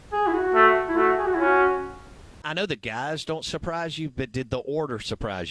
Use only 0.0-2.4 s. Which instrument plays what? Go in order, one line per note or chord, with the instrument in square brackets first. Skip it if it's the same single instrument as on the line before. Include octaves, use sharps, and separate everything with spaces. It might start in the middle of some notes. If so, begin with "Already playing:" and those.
[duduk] G#4
E4
F#4
[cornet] A3
[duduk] E4
[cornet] A3 [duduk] F#4
[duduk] G#4
F#4
E4
[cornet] C#4 [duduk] F#4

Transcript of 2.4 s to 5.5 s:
I know the guys don't surprise you, but did the order surprise